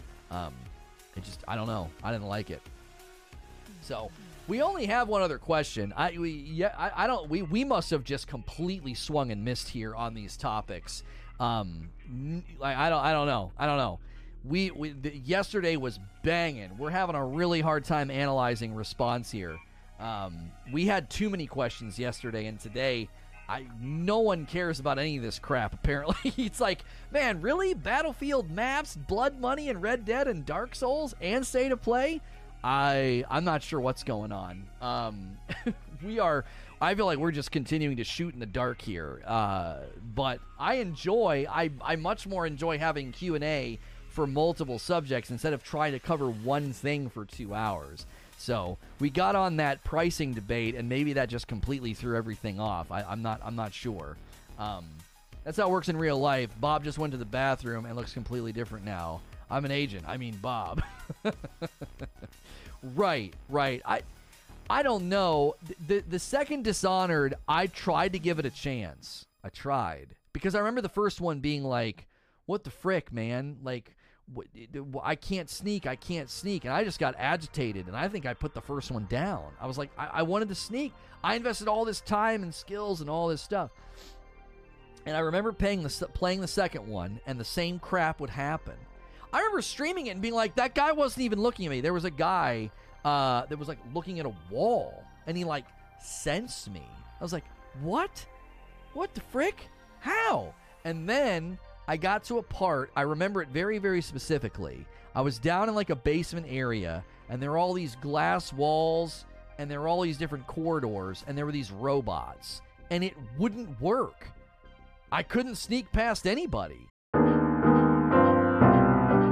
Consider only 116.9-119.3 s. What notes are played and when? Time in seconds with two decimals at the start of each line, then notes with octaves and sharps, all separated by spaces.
117.14 D#2 D#3 B3 D4 G#4
117.62 D#2 D#3 G#3 B3
118.11 G2 F3 C4
118.60 C2 B2 G3 C4 F4
119.08 B2 G3 D4 G4 B4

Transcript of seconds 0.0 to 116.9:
Um, it just i don't know. I didn't like it. So we only have one other question. I we yeah I, I don't we we must have just completely swung and missed here on these topics. Um, like I don't I don't know I don't know. We, we the, yesterday was banging. We're having a really hard time analyzing response here. Um, we had too many questions yesterday, and today, I no one cares about any of this crap. Apparently, it's like, man, really? Battlefield maps, Blood Money, and Red Dead, and Dark Souls, and State of Play. I I'm not sure what's going on. Um, we are. I feel like we're just continuing to shoot in the dark here. Uh, but I enjoy. I I much more enjoy having Q and A for multiple subjects instead of trying to cover one thing for two hours. So we got on that pricing debate, and maybe that just completely threw everything off. I, am not. I'm not sure. Um, that's how it works in real life. Bob just went to the bathroom and looks completely different now. I'm an agent. I mean Bob. right, right. I I don't know. The the second Dishonored, I tried to give it a chance. I tried. Because I remember the first one being like, what the frick, man? Like I can't sneak, I can't sneak. And I just got agitated, and I think I put the first one down. I was like, I, I wanted to sneak. I invested all this time and skills and all this stuff. And I remember paying the, playing the second one, and the same crap would happen. I remember streaming it and being like, that guy wasn't even looking at me. There was a guy uh, that was like looking at a wall, and he like sensed me. I was like, what? What the frick? How? And then I got to a part, I remember it very, very specifically. I was down in like a basement area, and there were all these glass walls, and there were all these different corridors, and there were these robots, and it wouldn't work. I couldn't sneak past anybody.